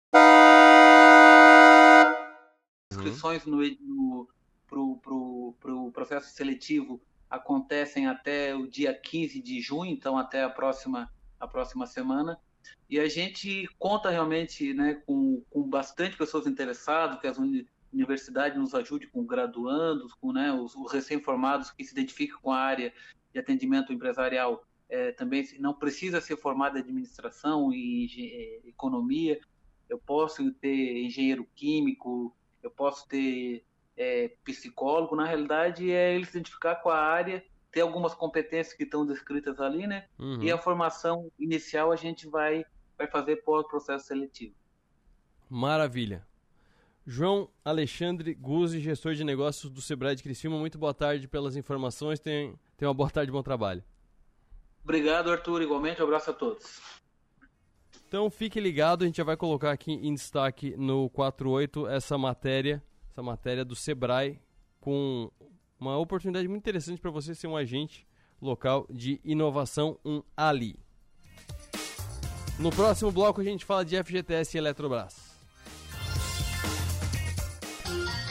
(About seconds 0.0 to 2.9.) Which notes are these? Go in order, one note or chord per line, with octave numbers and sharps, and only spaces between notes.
D#4 B4 F5 F#5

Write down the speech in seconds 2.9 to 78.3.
inscrições no, no para o pro, pro processo seletivo acontecem até o dia 15 de junho, então até a próxima, a próxima semana. E a gente conta realmente né, com, com bastante pessoas interessadas, que as uni universidades nos ajudem com graduandos, com né, os, os recém-formados que se identificam com a área de atendimento empresarial. É, também não precisa ser formado em administração e, e economia, eu posso ter engenheiro químico, eu posso ter é, psicólogo. Na realidade, é ele se identificar com a área, ter algumas competências que estão descritas ali, né? Uhum. E a formação inicial a gente vai, vai fazer pós processo seletivo. Maravilha. João Alexandre Guzzi, gestor de negócios do Sebrae de Criciúma, muito boa tarde pelas informações. Tenha, tenha uma boa tarde, bom trabalho. Obrigado, Arthur. Igualmente, um abraço a todos. Então fique ligado, a gente já vai colocar aqui em destaque no 48 essa matéria, essa matéria do Sebrae com uma oportunidade muito interessante para você ser um agente local de inovação, um Ali. No próximo bloco a gente fala de FGTS e Eletrobras.